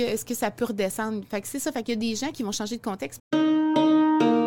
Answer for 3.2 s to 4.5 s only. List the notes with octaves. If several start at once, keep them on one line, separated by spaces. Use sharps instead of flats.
D#4
D#4
A#3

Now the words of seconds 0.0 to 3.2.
est-ce que ça peut redescendre? Fait que c'est ça. Fait qu'il y a des gens qui vont changer de contexte